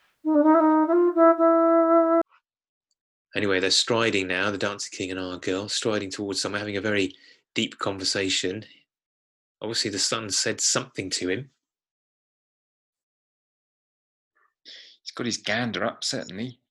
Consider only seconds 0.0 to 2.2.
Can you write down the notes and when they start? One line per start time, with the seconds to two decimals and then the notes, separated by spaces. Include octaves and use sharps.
0.25 D#4
0.35 D4
0.43 D#4
0.54 E4
0.60 D#4
0.88 E4
0.93 F4
1.15 E4
1.38 E4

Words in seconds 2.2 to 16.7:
Anyway, they're striding now, the Dancing King and our girl, striding towards someone, having a very deep conversation. Obviously, the son said something to him. He's got his gander up, certainly.